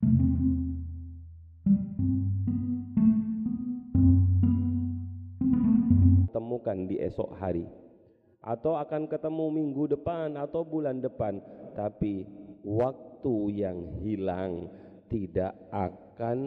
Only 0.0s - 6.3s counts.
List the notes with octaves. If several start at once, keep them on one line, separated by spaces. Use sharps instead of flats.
E2 C3 A3
C4
C4
G3
G2 C4
B3
A3
B3
F#2 C4
B3
C4
B3
A3
B3
F#2 B3
C4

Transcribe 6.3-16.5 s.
temukan di esok hari. Atau akan ketemu minggu depan atau bulan depan. Tapi waktu yang hilang tidak akan